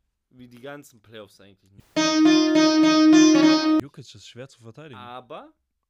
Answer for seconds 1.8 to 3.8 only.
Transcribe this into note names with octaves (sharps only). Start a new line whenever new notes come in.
D#4
F4
D#4
D#4
F4
C#4
D#4